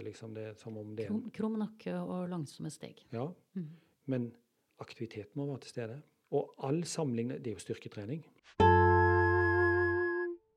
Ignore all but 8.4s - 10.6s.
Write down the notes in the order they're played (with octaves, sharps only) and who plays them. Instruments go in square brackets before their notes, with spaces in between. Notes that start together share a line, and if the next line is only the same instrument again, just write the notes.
[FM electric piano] F#2 [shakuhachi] F4 [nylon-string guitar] A4 [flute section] A5 C6 G#6